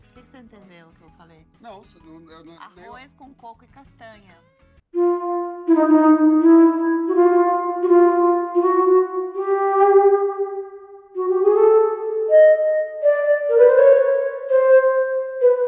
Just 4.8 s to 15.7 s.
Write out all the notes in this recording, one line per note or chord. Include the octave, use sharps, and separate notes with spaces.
F4
E4
D#4
D#4
E4
F#4
F4
F#4
F4
F4
F#4
G4
F#4
G4
G#4
A4
D#5
D5
A#4
B4
C5
C#5
C5
B4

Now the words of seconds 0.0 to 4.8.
O que você entendeu que eu falei? Não, você não, eu não nem- Arroz com coco e castanha.